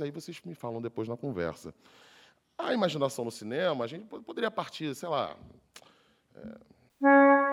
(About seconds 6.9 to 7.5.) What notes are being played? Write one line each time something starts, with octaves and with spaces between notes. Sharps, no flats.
C#4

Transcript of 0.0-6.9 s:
aí vocês me falam depois na conversa. A imaginação no cinema, a gente poderia partir, sei lá, é,